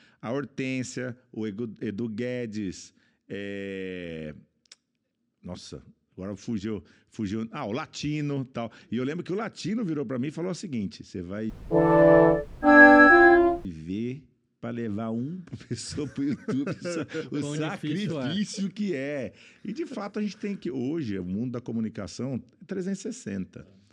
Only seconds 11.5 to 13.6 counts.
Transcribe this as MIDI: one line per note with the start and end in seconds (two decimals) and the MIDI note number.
11.72 12.32 50
11.72 12.32 52
11.72 12.38 69
11.72 12.38 74
12.63 13.09 59
12.63 13.09 62
12.63 13.32 79
12.63 13.32 88
12.63 13.32 92
13.09 13.53 61
13.09 13.53 64
13.09 13.53 65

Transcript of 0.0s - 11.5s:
a Hortência, o Edu Guedes, é... nossa, agora fugiu, fugiu, ah, o Latino, tal. E eu lembro que o Latino virou para mim e falou o seguinte: você vai